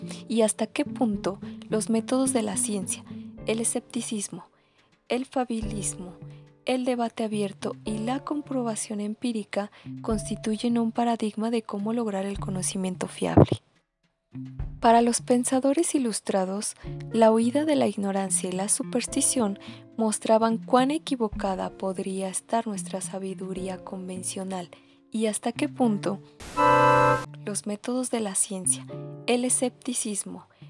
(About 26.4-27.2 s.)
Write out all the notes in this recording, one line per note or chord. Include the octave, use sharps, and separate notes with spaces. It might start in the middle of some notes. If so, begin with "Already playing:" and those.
C3 D4 B4 C5 B5 E6